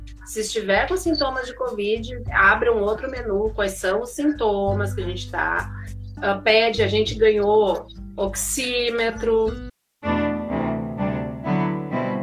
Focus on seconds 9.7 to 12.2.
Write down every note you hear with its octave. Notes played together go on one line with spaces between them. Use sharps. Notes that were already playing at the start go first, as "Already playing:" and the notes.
E2 B2 A3 D4
D2 C3 E3
D2 C3 G3 D4
D3 F#3 B3 E4
B2 G3 C4 E4